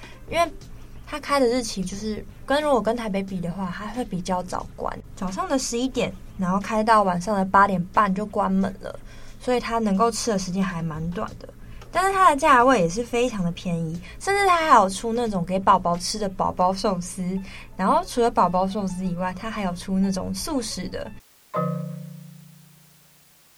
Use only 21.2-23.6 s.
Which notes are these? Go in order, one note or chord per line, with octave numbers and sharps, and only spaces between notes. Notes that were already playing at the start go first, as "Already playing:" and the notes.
D3 F3 B4 D#5 C6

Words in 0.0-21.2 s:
因为它开的日期就是跟如果跟台北比的话，它会比较早关，早上的十一点，然后开到晚上的八点半就关门了，所以它能够吃的时间还蛮短的。但是它的价位也是非常的便宜，甚至它还有出那种给宝宝吃的宝宝寿司。然后除了宝宝寿司以外，它还有出那种素食的。